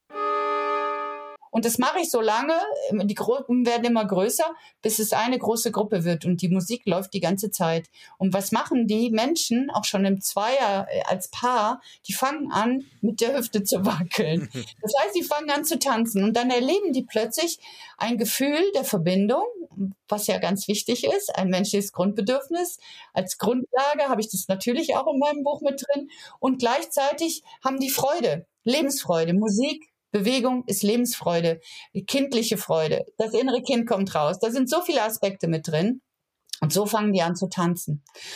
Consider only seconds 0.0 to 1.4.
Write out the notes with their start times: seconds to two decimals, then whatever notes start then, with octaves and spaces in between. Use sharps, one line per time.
0.13 D4 G#4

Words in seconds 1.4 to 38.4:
Und das mache ich so lange, die Gruppen werden immer größer, bis es eine große Gruppe wird und die Musik läuft die ganze Zeit. Und was machen die Menschen, auch schon im Zweier äh, als Paar, die fangen an, mit der Hüfte zu wackeln. Das heißt, sie fangen an zu tanzen und dann erleben die plötzlich ein Gefühl der Verbindung, was ja ganz wichtig ist, ein menschliches Grundbedürfnis. Als Grundlage habe ich das natürlich auch in meinem Buch mit drin. Und gleichzeitig haben die Freude, Lebensfreude, Musik, Bewegung ist Lebensfreude, kindliche Freude. Das innere Kind kommt raus. Da sind so viele Aspekte mit drin. Und so fangen die an zu tanzen.